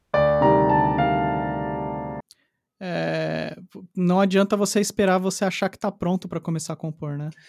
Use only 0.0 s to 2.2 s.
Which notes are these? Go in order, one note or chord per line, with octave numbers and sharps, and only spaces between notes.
D2 D5
C3 D#3 G3 A#5
D2 A5
C3 D#3 G3 F5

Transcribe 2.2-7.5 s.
é, Não adianta você esperar você achar que tá pronto pra começar a compor, né?